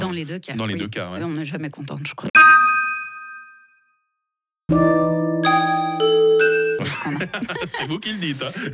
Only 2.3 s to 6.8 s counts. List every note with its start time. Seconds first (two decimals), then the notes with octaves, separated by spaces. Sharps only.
2.35 D#6 G6 D#7
4.69 E3 D#4 D5
5.44 G5 D#6 G#6
6.00 A4
6.40 F#6 G6 E7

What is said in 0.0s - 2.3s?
Dans les deux cas. Dans les oui. deux cas, ouais. On n'est jamais contente, je crois.